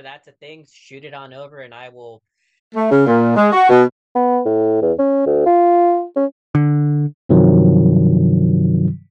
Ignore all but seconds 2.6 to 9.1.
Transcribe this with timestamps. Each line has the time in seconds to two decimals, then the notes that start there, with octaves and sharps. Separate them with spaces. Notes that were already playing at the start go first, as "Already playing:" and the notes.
2.75 A3
2.91 C#3
3.07 A#2
3.36 G#3
3.53 F#4
3.69 B2
4.15 B3
4.46 A2
4.82 E2
4.99 C#4
5.26 D2
5.46 F4
6.16 C#4
6.55 D3
7.29 G2 C3 D#3 F3 F#3